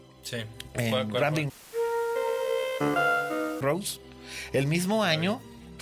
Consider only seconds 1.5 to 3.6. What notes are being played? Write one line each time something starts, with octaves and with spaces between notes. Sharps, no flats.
A#4
C5
D3
B4 F5
D#4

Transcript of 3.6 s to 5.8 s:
Rose. El mismo año